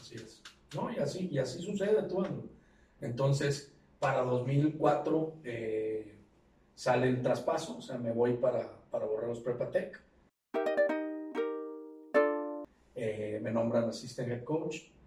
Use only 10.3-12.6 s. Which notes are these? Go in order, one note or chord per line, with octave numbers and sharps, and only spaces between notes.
D#4 G4 A#4 E5
D#5
D5
D#4 D#5
D#4 G4 A#4
D4 F4 A4 D5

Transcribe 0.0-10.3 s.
Así es. No, y así, y así sucede todo. Entonces, para 2004 eh, sale el traspaso, o sea, me voy para, para Borreros Prepatec,